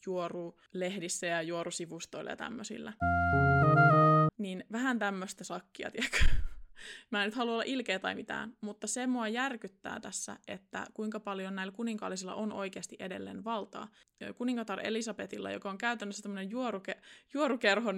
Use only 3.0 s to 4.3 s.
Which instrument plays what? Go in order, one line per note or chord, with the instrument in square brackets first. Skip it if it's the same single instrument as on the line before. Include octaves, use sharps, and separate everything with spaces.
[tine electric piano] F2 [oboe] F5
[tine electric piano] C#3
[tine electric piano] D#3 [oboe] D#5
[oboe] F5
[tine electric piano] D#3 [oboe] D#5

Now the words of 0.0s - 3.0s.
juorulehdissä ja juorusivustoilla ja tämmöisillä.